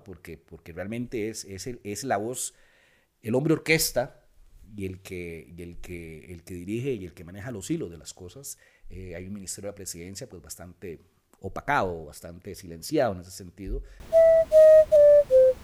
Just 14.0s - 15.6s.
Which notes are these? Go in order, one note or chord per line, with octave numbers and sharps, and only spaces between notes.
E5
D#5
D#5
D5
C5